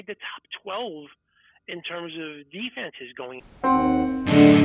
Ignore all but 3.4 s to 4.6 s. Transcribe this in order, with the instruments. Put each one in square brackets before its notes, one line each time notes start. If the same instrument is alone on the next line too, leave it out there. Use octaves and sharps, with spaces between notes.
[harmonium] D#2 F#5 [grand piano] C4
[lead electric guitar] F#2 A2 [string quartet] D3 [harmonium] G#3 D4